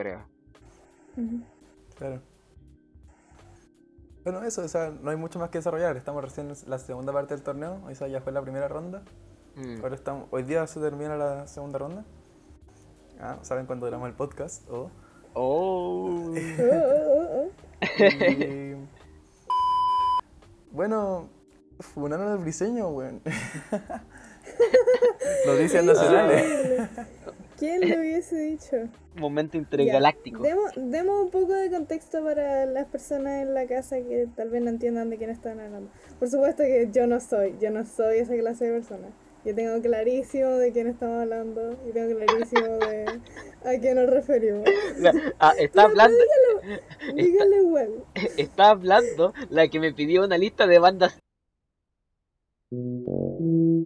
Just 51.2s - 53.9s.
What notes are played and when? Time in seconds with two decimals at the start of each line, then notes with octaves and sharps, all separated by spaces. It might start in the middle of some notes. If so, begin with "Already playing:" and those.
52.72 B2
53.05 F#1
53.39 E3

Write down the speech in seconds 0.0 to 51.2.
creo. Claro. Bueno, eso, o sea, no hay mucho más que desarrollar. Estamos recién en la segunda parte del torneo. Esa ya fue la primera ronda. Mm. Ahora estamos, hoy día se termina la segunda ronda. Ah, ¿Saben cuándo grabamos el podcast? Oh. Oh. Oh, oh, oh, oh. Y- bueno, funaron al briseño, weón. Noticias nacionales. ¿Quién lo hubiese dicho? Momento intergaláctico. Demos, demos un poco de contexto para las personas en la casa que tal vez no entiendan de quién están hablando. Por supuesto que yo no soy, yo no soy esa clase de persona. Yo tengo clarísimo de quién estamos hablando y tengo clarísimo de a qué nos referimos. Ah, está hablando, Dígale igual. está hablando la que me pidió una lista de bandas